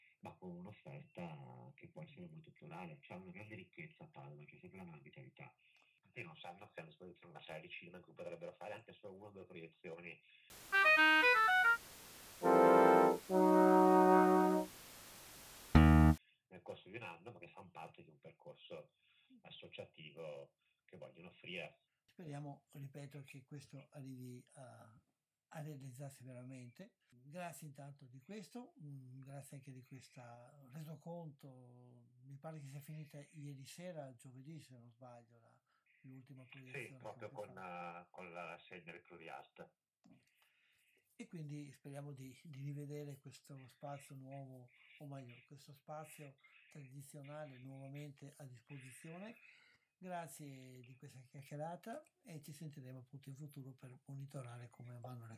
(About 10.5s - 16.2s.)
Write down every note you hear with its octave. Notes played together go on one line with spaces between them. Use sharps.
G4
D#5
D#4
B4
A4
F#5
A#4
E3 F3 G3 C4 A4 A#4
F#3 D#4
D#2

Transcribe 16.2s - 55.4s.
nel corso di un anno, ma che fanno parte di un percorso associativo che vogliono offrire. Speriamo, ripeto, che questo arrivi a, a realizzarsi veramente. Grazie intanto di questo, mm, grazie anche di questo resoconto. Mi pare che sia finita ieri sera, giovedì se non sbaglio, la, l'ultima proiezione. Sì, proprio con, uh, con la del Pluriast. e quindi speriamo di, di, rivedere questo spazio nuovo, o meglio, questo spazio tradizionale nuovamente a disposizione. Grazie di questa chiacchierata e ci sentiremo appunto in futuro per monitorare come vanno le